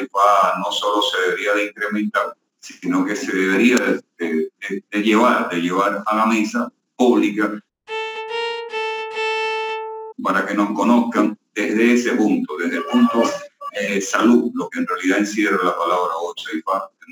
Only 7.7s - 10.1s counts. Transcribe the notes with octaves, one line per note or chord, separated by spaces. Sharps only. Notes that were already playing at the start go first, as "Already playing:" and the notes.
A4
A#4
A4
A4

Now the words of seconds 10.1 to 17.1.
para que nos conozcan desde ese punto, desde el punto de salud, lo que en realidad encierra la palabra IFA, en